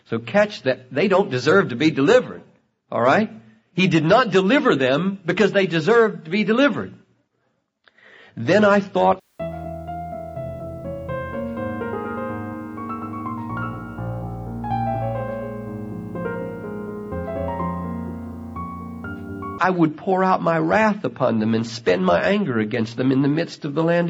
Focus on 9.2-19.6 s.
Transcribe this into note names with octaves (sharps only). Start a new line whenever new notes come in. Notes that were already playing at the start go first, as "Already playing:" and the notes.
E2 E5
F5
E2 E5
E3 F5
E2 E5
F1 E5
E3 E5
E2 C#5
F1 C5
A#3 C#5
G#2 C5
G#2 A#4
G#4
A#3 A#4
C5
G#2
G#2
A#3 C#6
E6
G#2 E6
C#6
A#2 C6
A#5
A#1 C#6
F6
E6
A#2
A#1
A#1
A#3
G#5
A#2 G5
E5
A#2
C#5
G#3 C5
C#5
G#3
G#2
F3
F3 C5
A#4
C#4 C5
G#3
G#3
F2 C5
E5
F2 C#5
A#5
F3 C6
A#3
F3
A#3
F2 C#6
A#3
G2 F6
G2
C#6